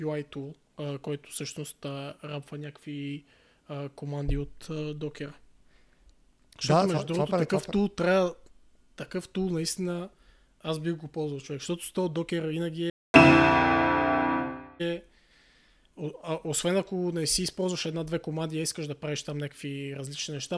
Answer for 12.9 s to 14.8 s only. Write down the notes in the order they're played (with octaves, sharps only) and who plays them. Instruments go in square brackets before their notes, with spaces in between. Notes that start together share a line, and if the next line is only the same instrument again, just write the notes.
[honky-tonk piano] C2 F2 D3 E4 E7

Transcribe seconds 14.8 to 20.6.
е а, освен ако не си използваш една-две команди и искаш да правиш там някакви различни неща,